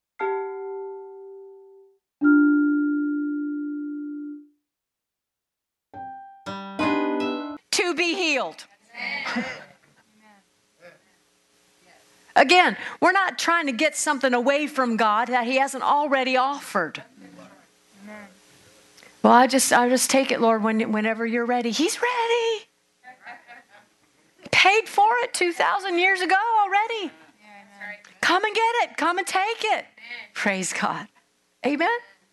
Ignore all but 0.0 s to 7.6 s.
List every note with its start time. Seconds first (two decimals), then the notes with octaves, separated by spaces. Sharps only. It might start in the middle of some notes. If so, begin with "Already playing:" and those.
0.19 G4 F#5 A5 F6 C7
2.21 D4 F4 F6
5.94 G5
6.46 G3
6.79 B3 D4 D#4 G4 G#4 B4 F#5 C6
7.20 E5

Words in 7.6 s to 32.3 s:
to be healed. Again, we're not trying to get something away from God that He hasn't already offered. Well, I just I just take it, Lord, when, whenever you're ready. He's ready. Paid for it 2,000 years ago already. Come and get it. Come and take it. Praise God. Amen.